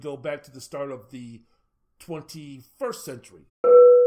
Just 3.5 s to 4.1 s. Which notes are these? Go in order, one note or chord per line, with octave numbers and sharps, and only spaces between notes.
B4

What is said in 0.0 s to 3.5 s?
go back to the start of the 21st century.